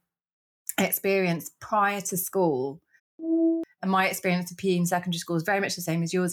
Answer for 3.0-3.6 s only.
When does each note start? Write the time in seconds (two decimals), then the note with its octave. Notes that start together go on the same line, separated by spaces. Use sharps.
3.20 E4